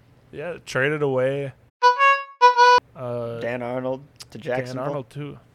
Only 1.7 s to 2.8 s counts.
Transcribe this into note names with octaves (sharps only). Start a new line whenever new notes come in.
B4
C#5
B4
B4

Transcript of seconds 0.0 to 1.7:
yeah, traded away.